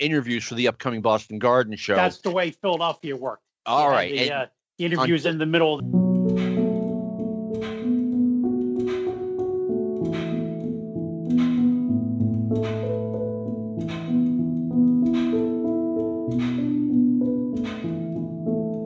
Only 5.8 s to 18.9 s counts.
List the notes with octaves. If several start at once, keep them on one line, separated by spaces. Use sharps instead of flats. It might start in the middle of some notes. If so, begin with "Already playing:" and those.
Already playing: B2 F#3 B3
F#3
A4
A3
A3
A3
A4
B3
B3
F#4
F#4
F#4
F#4
A3
E3
A3
A3
E3
B3
B3
A2
A2
A3
B4
B4
A3
E3
B3
E3
B3
E4
A4
E4
A4
B2
D4
B3
B4
A3
E3
E3
A3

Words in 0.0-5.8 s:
interviews for the upcoming Boston Garden show. That's the way Philadelphia worked. All right, the, and, uh, interviews on, in the middle of